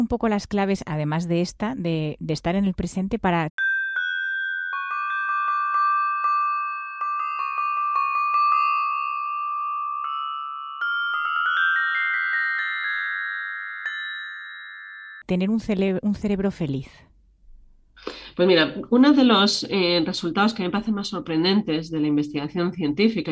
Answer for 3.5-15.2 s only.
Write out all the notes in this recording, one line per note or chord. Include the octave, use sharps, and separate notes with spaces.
G6
F#6
C#6
D6
G6
D6
D6
D6
D6
D6
D#6
C#6
D6
D6
C#6
D6
D6
D#6
E6
F6
D#6
E6
F6
F#6
G6
A#6
C7
B6
A#6
A6
G#6
A6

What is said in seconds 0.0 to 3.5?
un poco las claves, además de esta, de, estar en el presente para